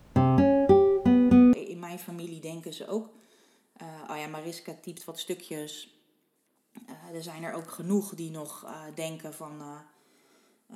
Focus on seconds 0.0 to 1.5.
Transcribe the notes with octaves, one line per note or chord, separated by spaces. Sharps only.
C3
C#4
G4
B3
B3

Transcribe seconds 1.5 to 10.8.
In mijn familie denken ze ook, uh, oh ja, Mariska typt wat stukjes. Uh, er zijn er ook genoeg die nog uh, denken van,